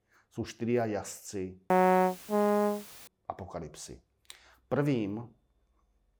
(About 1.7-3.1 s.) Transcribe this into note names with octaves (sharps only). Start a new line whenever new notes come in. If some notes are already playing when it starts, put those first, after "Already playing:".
Already playing: F#3
G#3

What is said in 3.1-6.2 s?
apokalypsy. Prvým